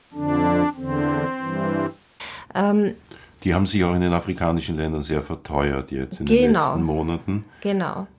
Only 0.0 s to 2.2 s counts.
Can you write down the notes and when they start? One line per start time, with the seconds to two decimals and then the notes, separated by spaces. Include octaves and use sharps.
0.13 F2 D3 D4
0.75 E2 D3 C4
1.37 G2 E3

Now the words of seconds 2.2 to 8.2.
Ähm, die haben sich auch in den afrikanischen Ländern sehr verteuert jetzt in genau, den letzten Monaten. Genau.